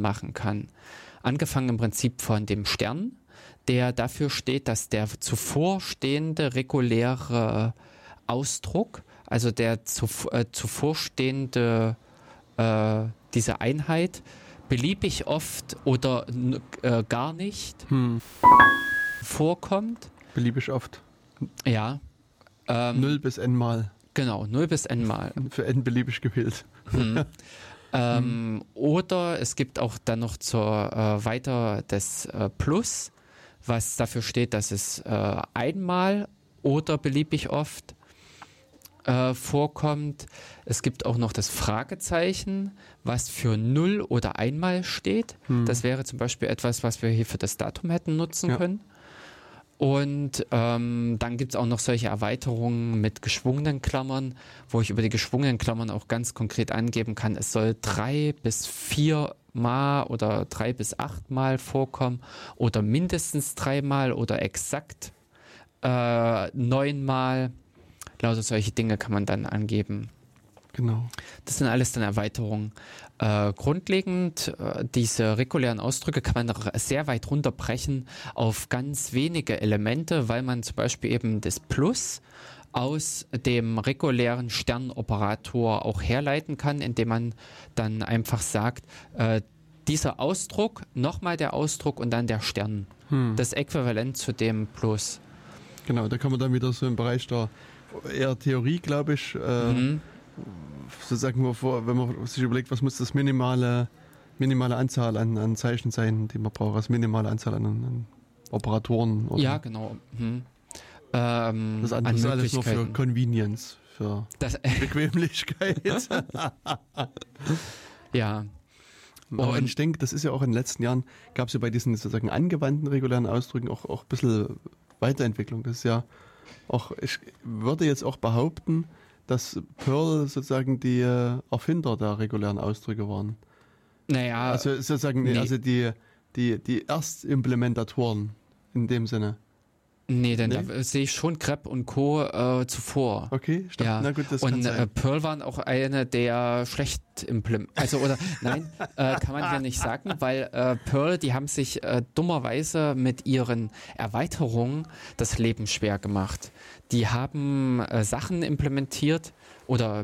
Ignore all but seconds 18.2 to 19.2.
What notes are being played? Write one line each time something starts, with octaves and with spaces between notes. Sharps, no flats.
B5
C#6
G#6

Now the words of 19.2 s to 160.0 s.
vorkommt. Beliebig oft. Ja, ähm, 0 bis n mal. Genau, 0 bis n mal. Für n beliebig gewählt. Hm. ähm, hm. Oder es gibt auch dann noch zur äh, weiter das äh, Plus, was dafür steht, dass es äh, einmal oder beliebig oft äh, vorkommt. Es gibt auch noch das Fragezeichen, was für null oder einmal steht. Hm. Das wäre zum Beispiel etwas, was wir hier für das Datum hätten nutzen ja. können. Und ähm, dann gibt's auch noch solche Erweiterungen mit geschwungenen Klammern, wo ich über die geschwungenen Klammern auch ganz konkret angeben kann, es soll drei bis vier Mal oder drei bis acht Mal vorkommen oder mindestens dreimal oder exakt äh, neunmal. Lauter solche Dinge kann man dann angeben. Genau. Das sind alles dann Erweiterungen. Äh, grundlegend, äh, diese regulären Ausdrücke kann man sehr weit runterbrechen auf ganz wenige Elemente, weil man zum Beispiel eben das Plus aus dem regulären Sternoperator auch herleiten kann, indem man dann einfach sagt, äh, dieser Ausdruck, nochmal der Ausdruck und dann der Stern. Hm. Das Äquivalent zu dem Plus. Genau, da kann man dann wieder so im Bereich der eher Theorie, glaube ich, äh, mhm sozusagen, wenn man sich überlegt, was muss das minimale, minimale Anzahl an, an Zeichen sein, die man braucht, also minimale Anzahl an, an Operatoren. Oder ja, genau. Hm. Ähm, das andere ist alles nur für Convenience, für das, Bequemlichkeit. ja. Aber und ich denke, das ist ja auch in den letzten Jahren, gab es ja bei diesen sozusagen angewandten regulären Ausdrücken auch, auch ein bisschen Weiterentwicklung. Das ist ja auch, ich würde jetzt auch behaupten, dass Perl sozusagen die äh, Erfinder der regulären Ausdrücke waren. Naja. Also sozusagen, nee. also die, die, die Erstimplementatoren in dem Sinne. Nee, denn nee? da sehe ich schon Crepe und Co. Äh, zuvor. Okay, stimmt. Ja. Na gut, das Und äh, Pearl waren auch eine der schlecht implement. Also, oder nein, äh, kann man ja nicht sagen, weil äh, Pearl, die haben sich äh, dummerweise mit ihren Erweiterungen das Leben schwer gemacht. Die haben äh, Sachen implementiert oder